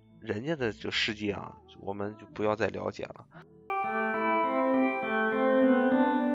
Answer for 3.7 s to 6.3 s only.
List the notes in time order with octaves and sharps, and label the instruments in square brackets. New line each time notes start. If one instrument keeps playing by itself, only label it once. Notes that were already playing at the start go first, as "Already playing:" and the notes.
Already playing: [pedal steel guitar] G4
A3
E4
C4
G4
A3
C4
B3
D4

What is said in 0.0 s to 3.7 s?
人家的这世界啊，我们就不要再了解了。